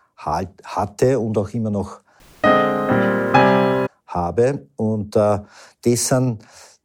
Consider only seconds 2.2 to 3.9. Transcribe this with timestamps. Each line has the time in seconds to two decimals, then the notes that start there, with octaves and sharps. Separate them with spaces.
2.44 D3 G#3 C4 D#5
2.89 A#2 G3 C4
3.34 C3 G3 C4 G#5